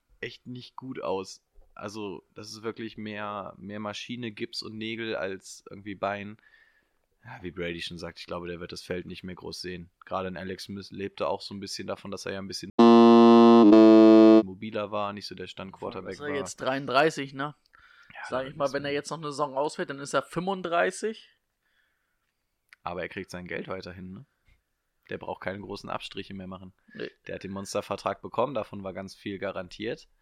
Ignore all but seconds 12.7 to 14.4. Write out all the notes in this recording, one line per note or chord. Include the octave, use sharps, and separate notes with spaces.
A#2
G#2
A2